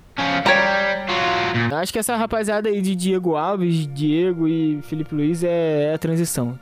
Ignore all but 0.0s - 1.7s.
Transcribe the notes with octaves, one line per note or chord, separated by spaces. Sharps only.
F3 C#4
G3 C#5 G5 A#5
F#3 F4
A#2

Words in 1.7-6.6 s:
Acho que essa rapaziada aí de Diego Alves, Diego e Felipe Luiz é, é a transição.